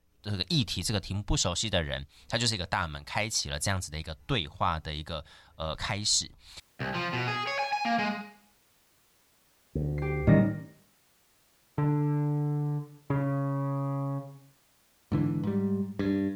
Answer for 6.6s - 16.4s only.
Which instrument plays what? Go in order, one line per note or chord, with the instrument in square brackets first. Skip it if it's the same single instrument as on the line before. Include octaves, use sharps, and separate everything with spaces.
[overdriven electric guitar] C2
F3
B2
G#4
C#5
G#5
G#5
A#3
G#3
[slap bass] D2
[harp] G4 C7
[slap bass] A2 E3 C#4 [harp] D#3 G3 A#6
[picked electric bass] D3
C#3
G#2 D3 E3
G#2 G3
G2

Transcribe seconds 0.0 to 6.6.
这个议题这个题目不熟悉的人，他就是一个大门，开启了这样子的一个对话的一个呃开始。